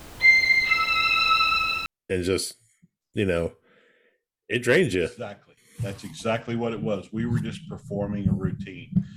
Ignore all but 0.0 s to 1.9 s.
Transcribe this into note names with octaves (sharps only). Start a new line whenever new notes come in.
C7
E6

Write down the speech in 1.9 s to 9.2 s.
and just, you know, it drains you. Exactly. That's exactly what it was. We were just performing a routine.